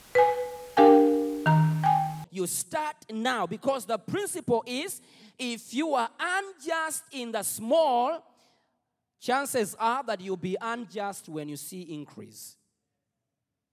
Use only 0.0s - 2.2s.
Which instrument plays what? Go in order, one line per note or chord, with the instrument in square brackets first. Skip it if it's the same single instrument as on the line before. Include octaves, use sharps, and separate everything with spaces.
[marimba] B4 G#5
D4 G4 A#4 F5 G5 G#5
D#3 A#5
G5 G#5